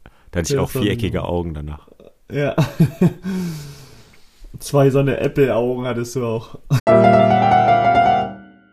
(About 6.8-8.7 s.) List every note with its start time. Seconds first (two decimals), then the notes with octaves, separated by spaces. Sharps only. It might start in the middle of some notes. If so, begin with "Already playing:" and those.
6.87 A#2 G3 E5
7.04 F5
7.13 E5
7.19 F5
7.30 F#5
7.42 G5
7.51 F#5
7.68 F5
7.84 F5
7.95 F5
8.06 F#5